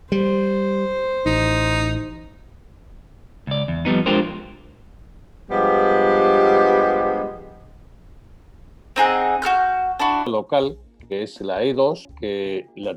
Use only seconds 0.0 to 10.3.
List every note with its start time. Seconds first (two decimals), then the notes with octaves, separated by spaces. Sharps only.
0.12 G3 C5
1.26 A1 D#4
3.47 C#2 D5
3.68 E2
3.85 F3 G3 B3 D#4
4.06 G#3 D4 F4 G4 A#4 C5
5.51 G2 F3 G3 G#3 B3 G4
8.96 C4 D#4 G#4 F#5
9.42 F#4 A4 F6 G6
10.00 D4 E4 F#4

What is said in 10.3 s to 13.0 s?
local, que es la E2, que la